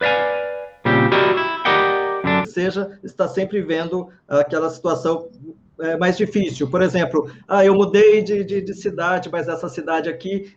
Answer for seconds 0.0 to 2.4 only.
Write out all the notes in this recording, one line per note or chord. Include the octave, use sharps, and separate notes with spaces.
B4 D5 E5 F5 G#5
A#2 C#3 G3 C4 G4
E4 F#4 G4 A#4 D5 D#5
E4
G4 A#4 D5 D#5 F#5 G5
F#2 D3 D4